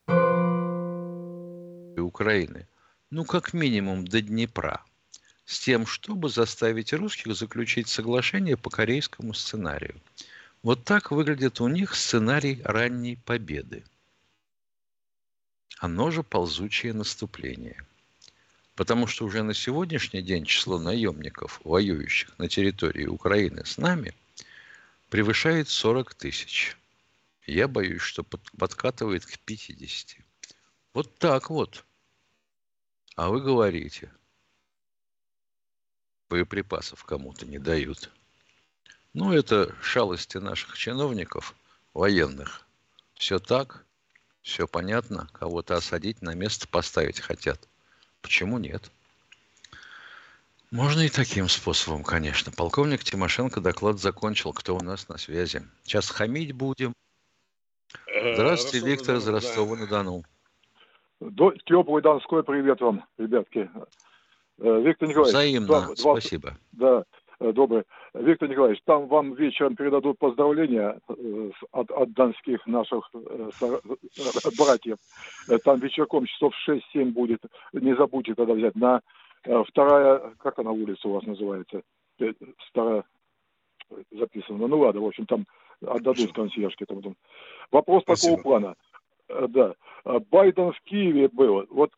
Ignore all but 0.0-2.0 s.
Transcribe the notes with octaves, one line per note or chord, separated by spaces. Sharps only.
F3 B4 C5 D6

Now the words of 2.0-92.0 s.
Украины, ну, как минимум до Днепра, с тем, чтобы заставить русских заключить соглашение по корейскому сценарию. Вот так выглядит у них сценарий ранней победы. Оно же ползучее наступление. Потому что уже на сегодняшний день число наемников, воюющих на территории Украины с нами, превышает 40 тысяч. Я боюсь, что подкатывает к 50. Вот так вот. А вы говорите, боеприпасов кому-то не дают. Ну, это шалости наших чиновников, военных. Все так, все понятно, кого-то осадить, на место поставить хотят. Почему нет? Можно и таким способом, конечно. Полковник Тимошенко доклад закончил. Кто у нас на связи? Сейчас хамить будем. Э, Здравствуйте, Виктор из Ростова-на-Дону. До, теплый Донской привет вам, ребятки. Э, Виктор Николаевич. Взаимно, два, спасибо. Да, э, добрый. Виктор Николаевич, там вам вечером передадут поздравления э, от, от донских наших братьев. Там вечерком часов 6-7 будет. Не забудьте тогда взять. На вторая, как она улица у вас называется? Старая записана. Ну ладно, в общем, там отдадут консьержке. Там, Вопрос Спасибо. такого плана. Э, да. Байден в Киеве был. Вот